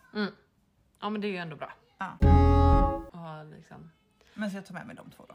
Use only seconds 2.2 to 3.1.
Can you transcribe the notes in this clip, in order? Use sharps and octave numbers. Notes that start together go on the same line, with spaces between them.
E1 E2 C#4 G#4 C#5
E4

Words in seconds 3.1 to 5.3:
ha liksom. Men så jag tar med mig de två då.